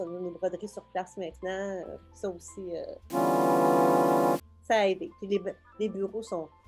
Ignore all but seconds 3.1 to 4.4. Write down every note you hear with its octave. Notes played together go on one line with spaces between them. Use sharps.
D3 E3 G3 B3 C#4 F4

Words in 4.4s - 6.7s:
ça a aidé. Puis les, bu- les bureaux sont.